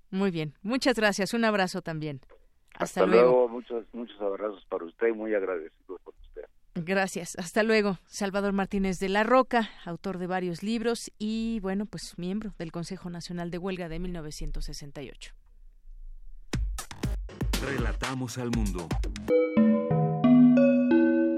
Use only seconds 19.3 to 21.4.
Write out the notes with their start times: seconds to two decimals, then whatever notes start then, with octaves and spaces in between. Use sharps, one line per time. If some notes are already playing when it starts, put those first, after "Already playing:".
Already playing: D#4 B4
19.57 A3
19.91 D#3
20.24 B3
20.57 C#5
20.91 E4